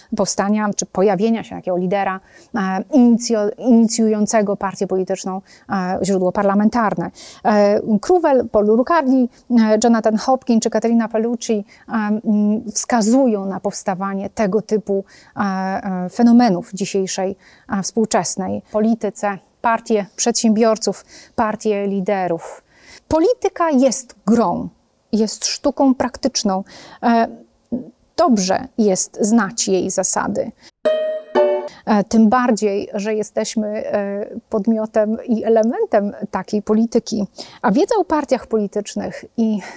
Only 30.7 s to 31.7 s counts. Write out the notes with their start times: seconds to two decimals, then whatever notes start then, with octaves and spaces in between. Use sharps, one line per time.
30.85 D#5
31.35 F#4 D5 A5